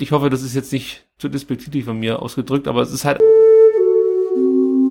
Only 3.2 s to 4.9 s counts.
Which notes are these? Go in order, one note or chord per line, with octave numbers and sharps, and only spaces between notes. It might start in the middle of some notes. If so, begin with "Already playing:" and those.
Already playing: A4
A4
F#4
C4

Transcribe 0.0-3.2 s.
Ich hoffe, das ist jetzt nicht zu despektierlich von mir ausgedrückt, aber es ist halt